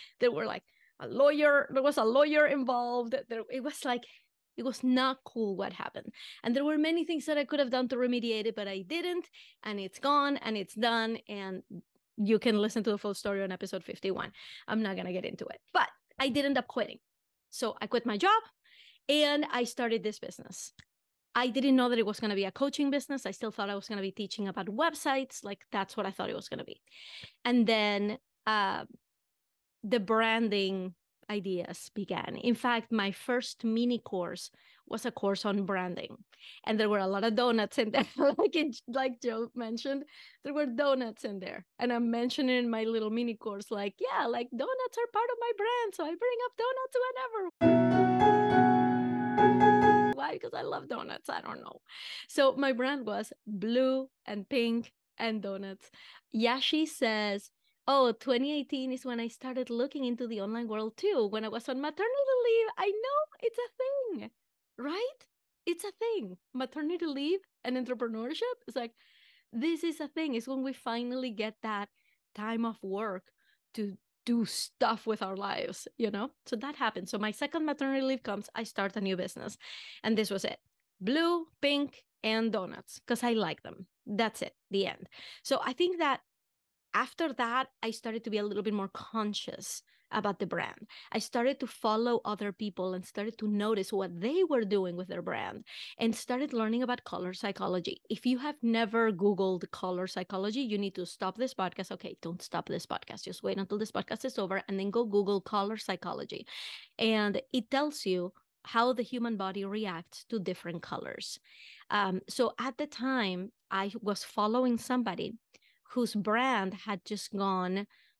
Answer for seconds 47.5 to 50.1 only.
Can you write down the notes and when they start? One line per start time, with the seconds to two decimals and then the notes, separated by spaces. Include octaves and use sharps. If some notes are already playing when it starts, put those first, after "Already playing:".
47.61 B2 F#3 E4 E5
47.91 F#4 F#5
48.20 G#4 G#5
48.50 B2 F#3 F#4 F#5
49.37 B2 F#3 G#4 G#5
49.60 G#4 G#5
49.81 G#4 G#5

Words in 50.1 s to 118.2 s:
Why? Because I love donuts. I don't know. So my brand was blue and pink and donuts. Yashi says oh 2018 is when i started looking into the online world too when i was on maternity leave. I know it's a thing right? It's a thing. Maternity leave and entrepreneurship is like this is a thing. It's when we finally get that time off work to do stuff with our lives you know? So that happened. So my second maternity leave comes i start a new business. And this was it blue pink and donuts because i like them. That's it the end. So i think that after that, I started to be a little bit more conscious about the brand. I started to follow other people and started to notice what they were doing with their brand and started learning about color psychology. If you have never Googled color psychology, you need to stop this podcast. Okay, don't stop this podcast. Just wait until this podcast is over and then go Google color psychology. And it tells you how the human body reacts to different colors. Um, so at the time, I was following somebody whose brand had just gone